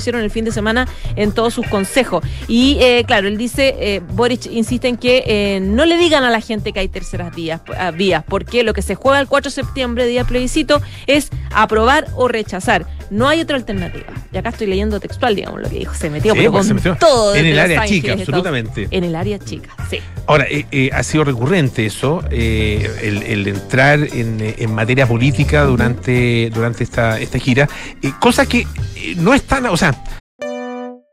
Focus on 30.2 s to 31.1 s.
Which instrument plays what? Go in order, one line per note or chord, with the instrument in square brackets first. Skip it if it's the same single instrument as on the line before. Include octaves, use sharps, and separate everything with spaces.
[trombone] B3 [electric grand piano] D5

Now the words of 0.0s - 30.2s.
hicieron el fin de semana en todos sus consejos. Y eh, claro, él dice, eh, Boric insiste en que eh, no le digan a la gente que hay terceras vías, vías, porque lo que se juega el 4 de septiembre, día plebiscito, es aprobar o rechazar. No hay otra alternativa. Y acá estoy leyendo textual, digamos, lo que dijo. Se metió, Sí, pero pues, con se metió. todo. En el área Ángeles, chica, Estados- absolutamente. En el área chica, sí. Ahora, eh, eh, ha sido recurrente eso, eh, el, el entrar en, en materia política durante, durante esta, esta gira, cosa que no es tan, o sea,